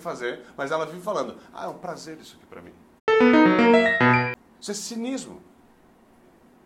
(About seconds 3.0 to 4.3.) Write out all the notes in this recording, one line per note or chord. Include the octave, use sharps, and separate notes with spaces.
A4
B3
D#4
F#3
A#3
E5
A#6
B2
D7